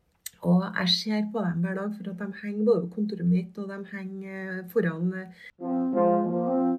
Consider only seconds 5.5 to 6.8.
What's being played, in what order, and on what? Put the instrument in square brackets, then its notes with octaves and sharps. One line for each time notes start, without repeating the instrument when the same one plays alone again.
[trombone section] F3 [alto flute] C4
[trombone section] F3 [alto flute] G#3
[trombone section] F3 [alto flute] A#3
[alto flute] C4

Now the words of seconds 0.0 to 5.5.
Og jeg ser på dem hver dag, for at de henger både på kontoret mitt, og de henger foran eh,